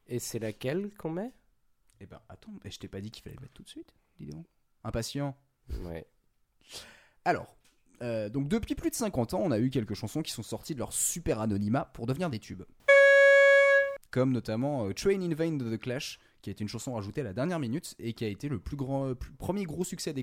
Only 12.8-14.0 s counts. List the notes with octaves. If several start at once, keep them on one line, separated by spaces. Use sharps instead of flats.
C#5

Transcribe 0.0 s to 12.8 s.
Et c'est laquelle qu'on met? Eh ben, attends, mais je t'ai pas dit qu'il fallait le mettre tout de suite. Dis donc. Impatient. Ouais. Alors, euh, donc depuis plus de 50 ans, on a eu quelques chansons qui sont sorties de leur super anonymat pour devenir des tubes.